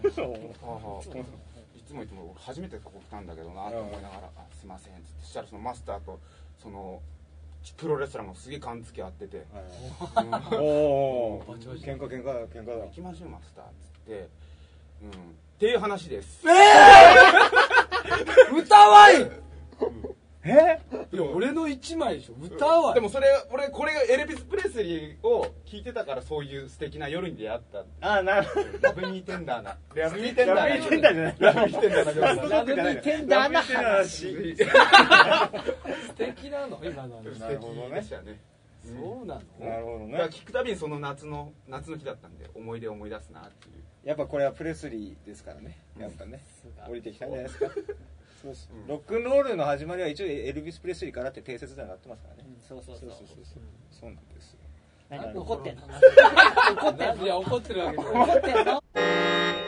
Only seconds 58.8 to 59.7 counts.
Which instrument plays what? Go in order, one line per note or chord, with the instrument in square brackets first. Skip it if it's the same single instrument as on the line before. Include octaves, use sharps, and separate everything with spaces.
[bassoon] G2 [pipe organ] F3 G#4 A#6